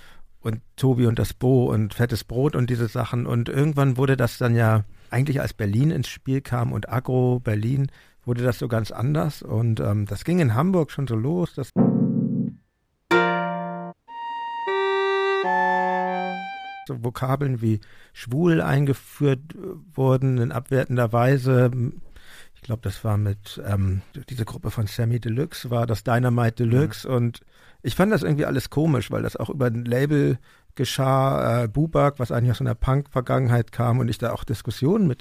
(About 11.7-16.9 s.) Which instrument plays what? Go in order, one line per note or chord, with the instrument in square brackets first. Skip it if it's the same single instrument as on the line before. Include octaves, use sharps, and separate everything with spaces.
[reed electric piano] B2 D3 F#3 A3 A#3 C4
[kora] F3 F4 A#4 D5
[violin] A#5
[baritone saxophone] G4
[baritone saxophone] F#3 [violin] A5
[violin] G5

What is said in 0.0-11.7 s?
und Tobi und das Bo und Fettes Brot und diese Sachen und irgendwann wurde das dann ja, eigentlich als Berlin ins Spiel kam und Agro Berlin, wurde das so ganz anders und ähm, das ging in Hamburg schon so los, dass